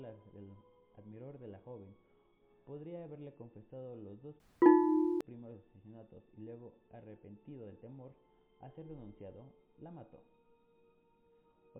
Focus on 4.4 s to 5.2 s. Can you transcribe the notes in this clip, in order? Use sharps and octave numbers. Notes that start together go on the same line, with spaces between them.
D#4 F4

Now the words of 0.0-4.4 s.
el admirador de la joven podría haberle confesado los dos